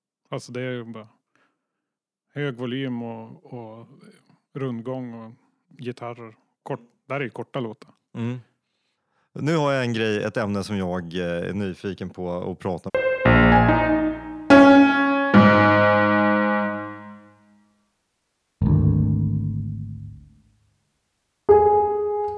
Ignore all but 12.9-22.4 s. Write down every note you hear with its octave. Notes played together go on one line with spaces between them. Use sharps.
C5
A#1
G#5
D#4
C#4
G#2
G#1 D2
G#4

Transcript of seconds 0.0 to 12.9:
Alltså det är bara hög volym och, och rundgång och gitarrer. Kort, där är ju korta låtar. Mm. Nu har jag en grej, ett ämne som jag eh, är nyfiken på att prata